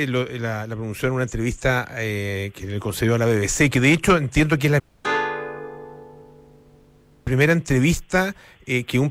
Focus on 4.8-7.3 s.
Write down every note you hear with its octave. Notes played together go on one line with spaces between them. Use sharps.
D3 B3 F4 G#4 G5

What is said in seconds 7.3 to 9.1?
primera entrevista eh, que un